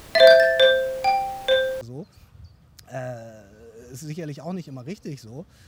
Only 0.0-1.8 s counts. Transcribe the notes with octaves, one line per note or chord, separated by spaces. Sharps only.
C5 E5 A6
G6
A6
C5
G5
C5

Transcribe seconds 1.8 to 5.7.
So. Äh, ist sicherlich auch nicht immer richtig so.